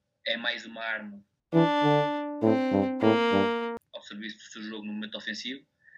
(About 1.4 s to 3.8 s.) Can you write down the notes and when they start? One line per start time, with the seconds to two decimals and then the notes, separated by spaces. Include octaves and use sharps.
1.53 E3 D4
1.83 D3
2.42 A2 C4
2.72 G2
3.01 A2 A#3
3.32 G2